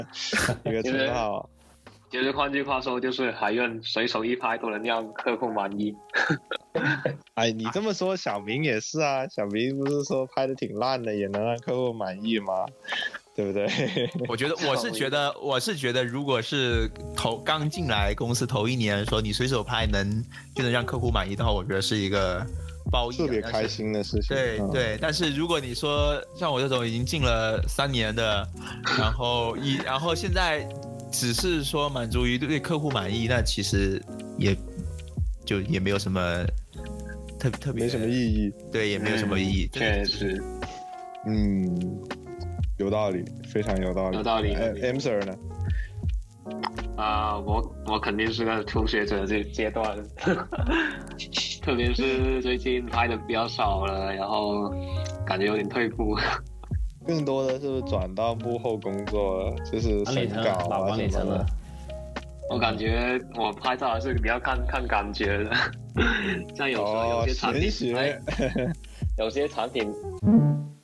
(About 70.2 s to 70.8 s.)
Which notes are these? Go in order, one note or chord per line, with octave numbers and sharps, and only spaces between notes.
G#2
G#3
A#3
D3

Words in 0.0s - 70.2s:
一个称号。就是换句话说，就是海运随手一拍都能让客户满意。哎，你这么说，小明也是啊。小明不是说拍的挺烂的，也能让客户满意吗？对不对？我觉得 我是觉得我是觉得，如果是头刚进来公司头一年，说你随手拍能就能让客户满意的话，我觉得是一个褒义啊，特别开心的事情。嗯，对对，但是如果你说像我这种已经进了三年的，然后一然后现在只是说满足于对客户满意，那其实也就也没有什么特特别没什么意义。对，也没有什么意义。确实，嗯，有道理，非常有道理。有道理哎 M Sir 呢？啊、我我肯定是个初学者这阶段，特别是最近拍的比较少了，然后感觉有点退步。更多的是不是转到幕后工作了，就是审稿老啊什么的。。我感觉我拍照还是比较看看感觉的，像有时候哦有些产品有些产品